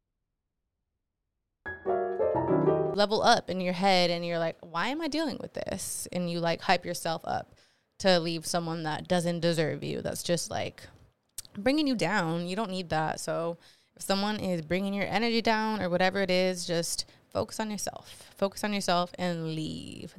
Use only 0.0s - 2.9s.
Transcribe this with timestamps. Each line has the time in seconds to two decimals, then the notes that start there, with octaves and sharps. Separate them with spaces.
1.66 G#6
1.85 G3 F#4 A#4 D5 E5 F5
2.19 A4 C5 D5 D#5
2.34 C2 F2 A5 A#5
2.48 D#3 F3 F#3 C#4 D4 E4
2.66 F#4 G4 A4 D#5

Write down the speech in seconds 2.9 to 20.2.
level up in your head and you're like, why am I dealing with this? And you like hype yourself up to leave someone that doesn't deserve you. That's just like bringing you down. You don't need that. So if someone is bringing your energy down or whatever it is, just focus on yourself. Focus on yourself and leave.